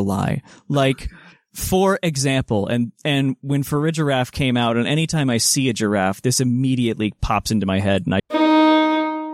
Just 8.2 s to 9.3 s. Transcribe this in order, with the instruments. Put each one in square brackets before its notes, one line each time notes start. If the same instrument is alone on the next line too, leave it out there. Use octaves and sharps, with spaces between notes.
[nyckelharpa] D#4